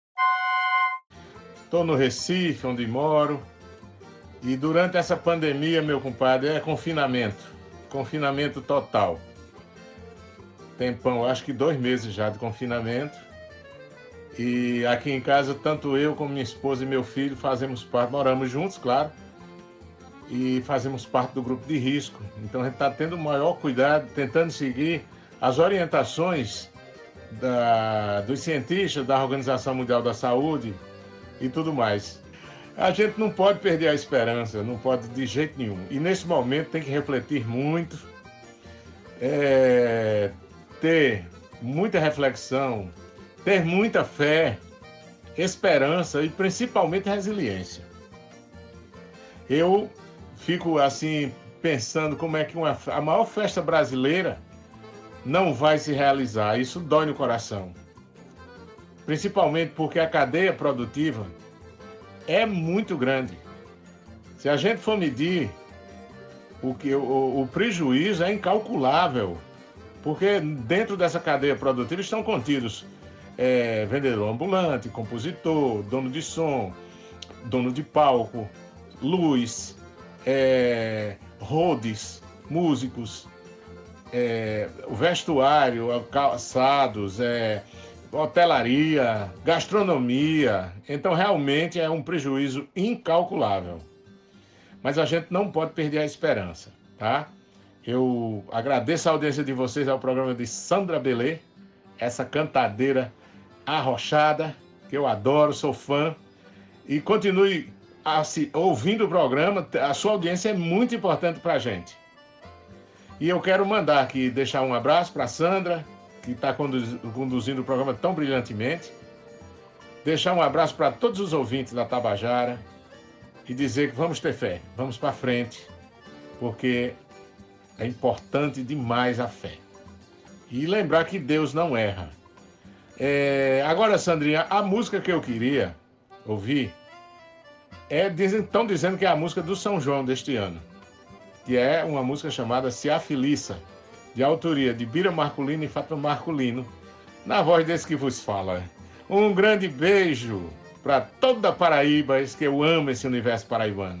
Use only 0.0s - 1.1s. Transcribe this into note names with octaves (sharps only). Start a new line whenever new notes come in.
F#5 C6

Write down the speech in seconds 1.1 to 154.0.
Estou no Recife, onde moro, e durante essa pandemia, meu compadre, é confinamento. Confinamento total. Tempão, acho que dois meses já de confinamento. E aqui em casa, tanto eu como minha esposa e meu filho fazemos parte, moramos juntos, claro, e fazemos parte do grupo de risco. Então a gente está tendo o maior cuidado, tentando seguir as orientações da, dos cientistas da Organização Mundial da Saúde e tudo mais. A gente não pode perder a esperança, não pode de jeito nenhum. E nesse momento tem que refletir muito, é, ter muita reflexão, ter muita fé, esperança e principalmente resiliência. Eu fico assim pensando como é que uma, a maior festa brasileira não vai se realizar. Isso dói no coração. Principalmente porque a cadeia produtiva é muito grande. Se a gente for medir, o, que, o, o prejuízo é incalculável. Porque dentro dessa cadeia produtiva estão contidos é, vendedor ambulante, compositor, dono de som, dono de palco, luz, é, rodes, músicos, é, o vestuário, calçados, é, hotelaria, gastronomia. Então, realmente é um prejuízo incalculável. Mas a gente não pode perder a esperança, tá? Eu agradeço a audiência de vocês ao programa de Sandra Belê, essa cantadeira arrochada, que eu adoro, sou fã. E continue assim, ouvindo o programa, a sua audiência é muito importante para a gente. E eu quero mandar aqui, deixar um abraço para Sandra, que está conduzindo o programa tão brilhantemente. Deixar um abraço para todos os ouvintes da Tabajara e dizer que vamos ter fé, vamos para frente, porque é importante demais a fé. E lembrar que Deus não erra. É, agora, Sandrinha, a música que eu queria ouvir é estão dizendo que é a música do São João deste ano, que é uma música chamada Se Afiliça, de autoria de Bira Marculino e Fátima Marculino, na voz desse que vos fala. Um grande beijo para toda a Paraíba, que eu amo esse universo paraibano.